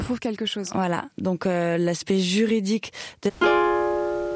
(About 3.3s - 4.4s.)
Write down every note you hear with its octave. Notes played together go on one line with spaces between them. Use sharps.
F4 G#4 D5